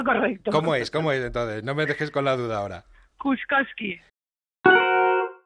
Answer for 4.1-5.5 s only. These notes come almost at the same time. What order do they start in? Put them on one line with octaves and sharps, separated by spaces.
F#4 F#5 A#4 C5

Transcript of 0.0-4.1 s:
correcto. ¿Cómo es? ¿Cómo es entonces? No me dejes con la duda ahora. Kuskowski.